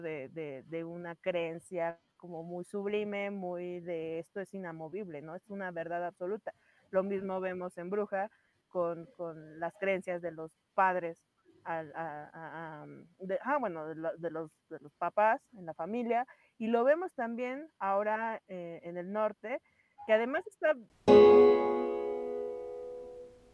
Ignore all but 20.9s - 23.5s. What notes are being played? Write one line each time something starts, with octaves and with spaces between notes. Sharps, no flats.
B3 F4 G#4 C#5